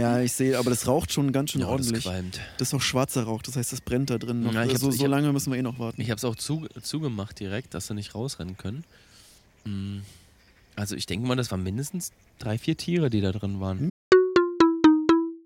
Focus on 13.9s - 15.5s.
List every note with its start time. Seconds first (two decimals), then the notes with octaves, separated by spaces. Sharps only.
14.12 F#4
14.36 F4
14.60 E4
14.84 D#4
15.09 E4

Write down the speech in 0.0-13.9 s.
Ja, ich sehe, aber das raucht schon ganz schön Ja, das ordentlich. qualmt. Das ist auch schwarzer Rauch, das heißt, das brennt da drin noch. Ja, ich hab- so, so lange müssen wir eh noch warten. Ich habe es auch zu, zugemacht direkt, dass sie nicht rausrennen können. Mm, Also ich denke mal, das waren mindestens drei, vier Tiere, die da drin waren.